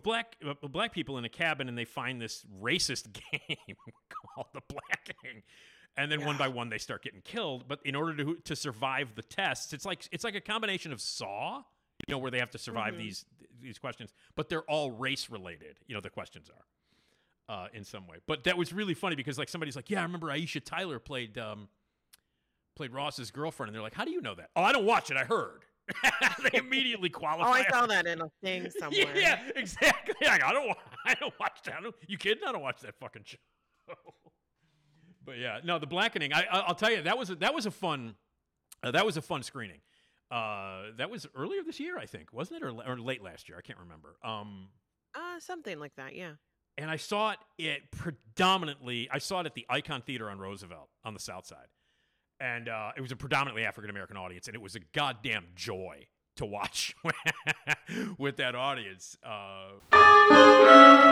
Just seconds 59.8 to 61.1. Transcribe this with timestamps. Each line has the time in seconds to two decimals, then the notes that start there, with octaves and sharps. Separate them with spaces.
59.93 G#4 D6 A6
60.30 D4 G#4 C5
60.62 C#4 E5